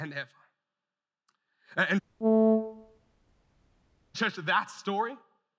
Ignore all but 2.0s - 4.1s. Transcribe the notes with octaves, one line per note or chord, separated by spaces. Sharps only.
A3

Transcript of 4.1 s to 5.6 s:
church, that story,